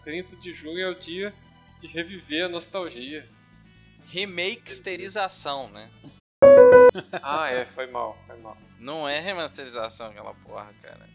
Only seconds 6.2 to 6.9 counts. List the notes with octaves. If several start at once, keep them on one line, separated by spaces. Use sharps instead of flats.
C#5
B4
B4